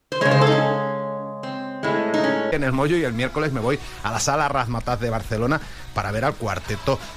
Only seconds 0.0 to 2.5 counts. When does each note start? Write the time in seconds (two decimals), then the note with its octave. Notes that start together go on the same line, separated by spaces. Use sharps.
0.12 C5
0.21 G#3 C#5
0.25 C#3
0.31 C5
0.41 A4
0.47 D#4
0.52 C#4
1.43 C4
1.83 A2 G#3
2.14 D#4
2.24 C#4